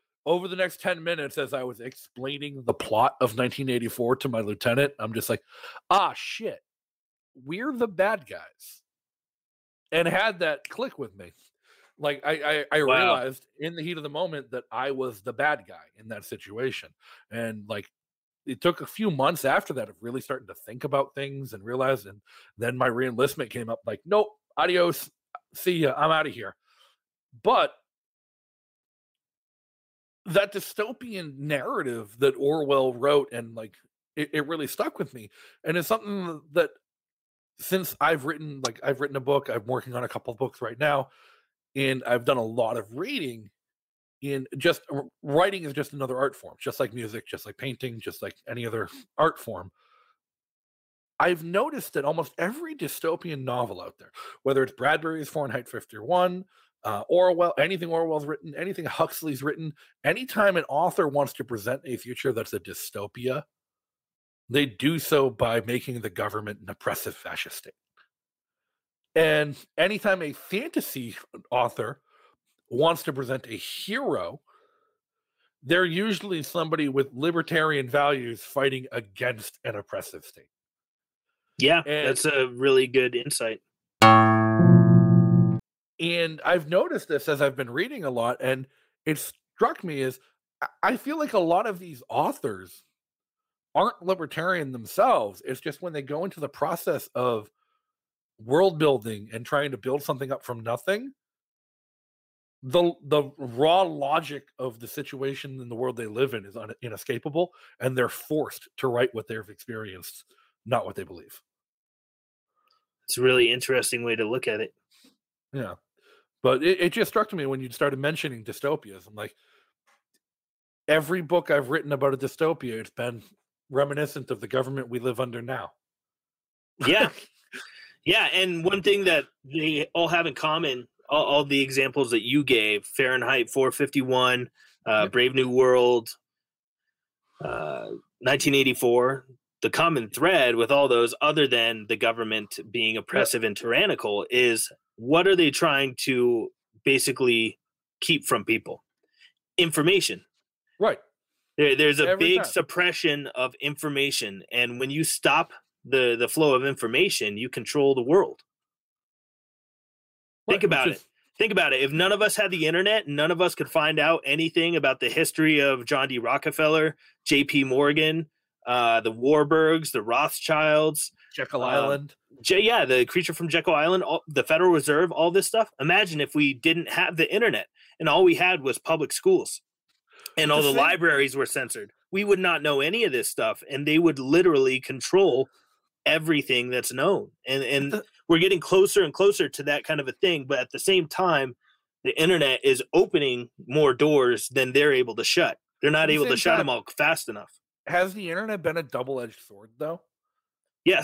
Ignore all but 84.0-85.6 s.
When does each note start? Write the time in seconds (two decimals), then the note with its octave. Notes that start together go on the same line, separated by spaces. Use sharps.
84.02 A2
84.59 B2 F3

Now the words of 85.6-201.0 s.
And I've noticed this as I've been reading a lot, and it struck me as I feel like a lot of these authors aren't libertarian themselves. It's just when they go into the process of world building and trying to build something up from nothing, the the raw logic of the situation in the world they live in is un, inescapable, and they're forced to write what they've experienced, not what they believe. It's a really interesting way to look at it. Yeah. But it, it just struck me when you started mentioning dystopias. I'm like, every book I've written about a dystopia, it's been reminiscent of the government we live under now. Yeah. yeah. And one thing that they all have in common, all, all the examples that you gave Fahrenheit 451, uh, Brave New World, uh, 1984, the common thread with all those, other than the government being oppressive and tyrannical, is what are they trying to basically keep from people? Information. Right. There, there's a Every big time. suppression of information, and when you stop the the flow of information, you control the world. Think about it. Think about it. If none of us had the internet, none of us could find out anything about the history of John D. Rockefeller, J.P. Morgan, uh, the Warburgs, the Rothschilds, Jekyll Um, Island. J- yeah, the creature from Jekyll Island, all, the Federal Reserve, all this stuff. Imagine if we didn't have the internet and all we had was public schools and all The the libraries were censored. We would not know any of this stuff and they would literally control everything that's known. And and The- we're getting closer and closer to that kind of a thing, but at the same time the internet is opening more doors than they're able to shut. They're not able to shut them all fast enough. Has the internet been a double edged sword though? Yes.